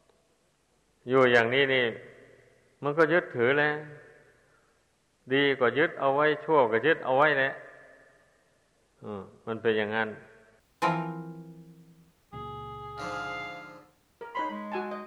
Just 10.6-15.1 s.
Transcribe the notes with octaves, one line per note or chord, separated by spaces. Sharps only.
E3 F3 C4 A#4
C#2 A#2 G#4
G#2 D3 F3 F5
A#4
D#4 C#5 B5 C6
G#3
F#4 G#5 A5
D#5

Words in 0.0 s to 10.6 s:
อยู่อย่างนี้นี่มันก็ยึดถือแล้วดีก็ยึดเอาไว้ชั่วก็ยึดเอาไว้แหละมันเป็นอย่างนั้น